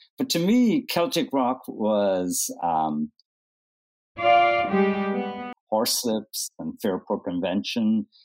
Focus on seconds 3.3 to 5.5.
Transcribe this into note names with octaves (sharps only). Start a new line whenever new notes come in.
F4 D5 F5
G3 G#3 G4
B3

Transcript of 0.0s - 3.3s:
But to me, Celtic rock was um,